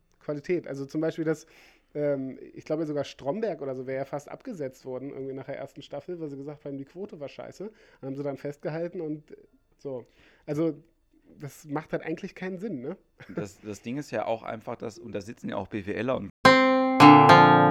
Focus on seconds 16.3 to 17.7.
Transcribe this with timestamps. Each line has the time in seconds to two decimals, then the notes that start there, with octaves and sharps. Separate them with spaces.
16.45 C4
17.00 A#2 D3
17.29 F3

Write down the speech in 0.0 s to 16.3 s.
Qualität. Also zum Beispiel das, ähm, ich glaube sogar Stromberg oder so wäre ja fast abgesetzt worden, irgendwie nach der ersten Staffel, weil sie gesagt haben, die Quote war scheiße. Dann haben sie dann festgehalten und so. Also das macht halt eigentlich keinen Sinn, ne? Das, das Ding ist ja auch einfach, dass, und da sitzen ja auch BWLer und